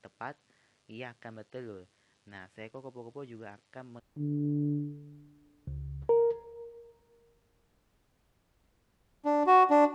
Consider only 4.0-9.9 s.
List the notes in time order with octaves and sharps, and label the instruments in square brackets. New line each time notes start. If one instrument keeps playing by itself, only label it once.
[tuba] D3
[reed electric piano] C#2
A#4
[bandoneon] D4
F#4
D4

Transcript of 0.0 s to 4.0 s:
tepat, ia akan bertelur. Nah, seekor kupu-kupu juga akan